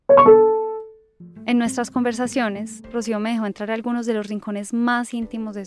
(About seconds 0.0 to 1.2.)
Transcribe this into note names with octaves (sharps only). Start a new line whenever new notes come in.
C#5
C#6
A4